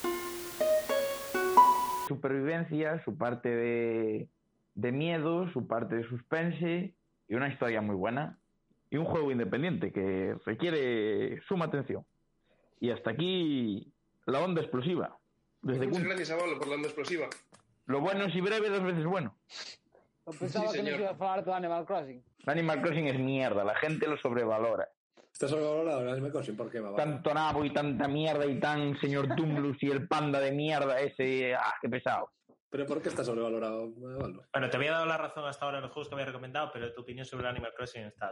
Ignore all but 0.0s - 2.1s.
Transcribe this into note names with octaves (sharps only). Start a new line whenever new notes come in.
F4
D#5
C#5
F#4
B5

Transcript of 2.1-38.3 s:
supervivencia, su parte de, de miedo, su parte de suspense y una historia muy buena. Y un juego independiente que requiere suma atención. Y hasta aquí la onda explosiva. Desde Muchas gracias, Avalo, por la onda explosiva. Lo bueno es y breve, dos veces bueno. Pensaba Sí, que nos iba a falar do Animal Crossing. Animal Crossing es mierda, la gente lo sobrevalora. Estás sobrevalorado, me consigo por qué, va. Tanto nabo y tanta mierda y tan señor Tumblus y el panda de mierda ese, ah, qué pesado. ¿Pero por qué está sobrevalorado, Valo? Bueno, te había dado la razón hasta ahora en los juegos que había recomendado, pero tu opinión sobre el Animal Crossing está